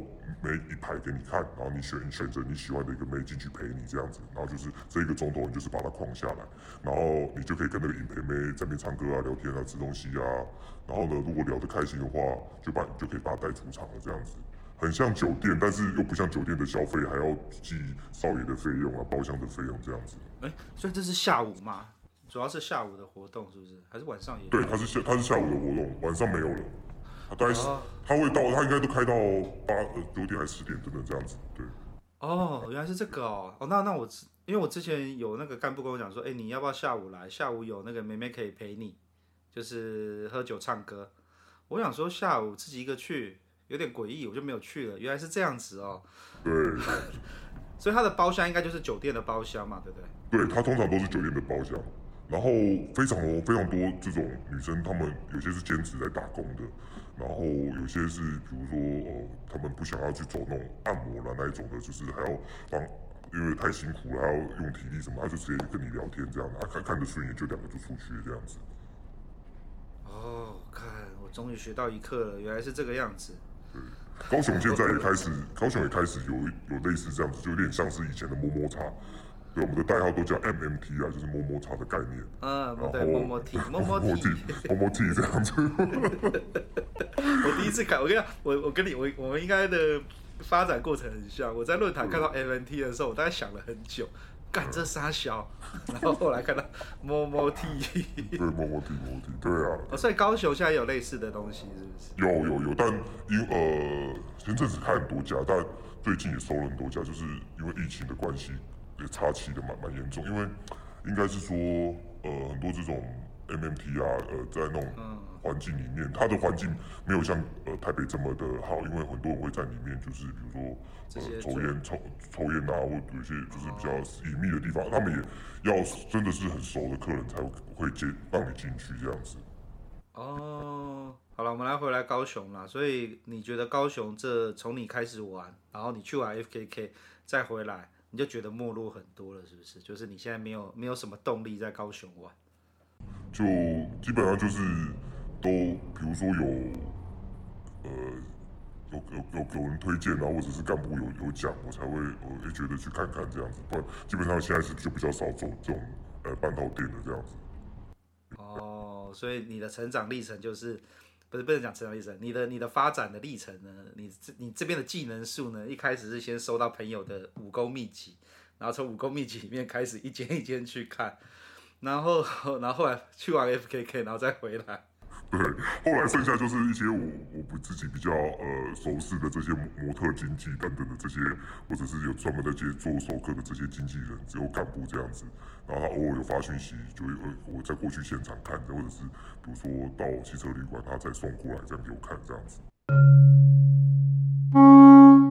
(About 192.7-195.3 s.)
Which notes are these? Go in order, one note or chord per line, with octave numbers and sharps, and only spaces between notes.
C#3
C#4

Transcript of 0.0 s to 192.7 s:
每一排给你看，然后你选选择你喜欢的一个妹进去陪你这样子，然后就是这一个钟头你就是把它框下来，然后你就可以跟那个影陪妹在那边唱歌啊、聊天啊、吃东西啊，然后呢，如果聊得开心的话，就把你就可以把他带出场了。这样子很像酒店，但是又不像酒店的消费，还要计少爷的费用啊，包厢的费用这样子。哎、欸，所以这是下午吗？主要是下午的活动，是不是？还是晚上也？对，他是下，他是下午的活动，晚上没有了。他大概是，他会到，他应该都开到八呃九点还是十点，等等这样子。对。哦，原来是这个哦。哦，那那我因为我之前有那个干部跟我讲说，哎、欸，你要不要下午来？下午有那个妹妹可以陪你，就是喝酒唱歌。我想说下午自己一个去有点诡异，我就没有去了。原来是这样子哦。对。所以他的包厢应该就是酒店的包厢嘛，对不对？对，他通常都是酒店的包厢。然后非常多非常多这种女生，她们有些是兼职在打工的，然后有些是比如说呃，她们不想要去走那种按摩啦那一种的，就是还要帮，因为太辛苦了，还要用体力什么，他就直接跟你聊天这样的，看看得顺眼就两个就出去这样子。哦，看，我终于学到一课了，原来是这个样子。对，高雄现在也开始，高雄也开始有有类似这样子，就有点像是以前的摸摸茶。对，我们的代号都叫 MMT 啊，就是摸摸茶的概念。嗯，对，摸摸 T， 摸摸 T，摸摸 T 这样子。我第一次看，我跟你讲，我我跟你我我们应该的发展过程很像。我在论坛看到 MMT 的时候，我大概想了很久。干这三小，然后后来看到 摸摸 T，对，摸摸 T，摸摸 T，对啊。哦，所以高雄现在有类似的东西，是不是？有有有，但因呃前阵子开很多家，但最近也收了很多家，就是因为疫情的关系，也插旗的蛮蛮严重。因为应该是说呃很多这种 MMT 啊，呃在那种。嗯环境里面，它的环境没有像呃台北这么的好，因为很多人会在里面，就是比如说呃抽烟、抽抽烟啊，或有一些就是比较隐秘的地方，他们也要真的是很熟的客人才会接让你进去这样子。哦，好了，我们来回来高雄啦。所以你觉得高雄这从你开始玩，然后你去玩 FKK 再回来，你就觉得没落很多了，是不是？就是你现在没有没有什么动力在高雄玩，就基本上就是。都比如说有，呃，有有有有人推荐啊，或者是干部有有讲，我才会呃觉得去看看这样子。不然基本上现在是就比较少走这种呃半套店的这样子。哦，所以你的成长历程就是不是不能讲成长历程，你的你的发展的历程呢？你这你这边的技能树呢？一开始是先收到朋友的武功秘籍，然后从武功秘籍里面开始一间一间去看，然后 然后后来去完 FKK，然后再回来。对，后来剩下就是一些我我不自己比较呃熟悉的这些模特经纪等等的这些，或者是有专门在接做熟客的这些经纪人，只有干部这样子。然后他偶尔有发讯息，就会呃我再过去现场看，或者是比如说到汽车旅馆，他再送过来这样给我看这样子。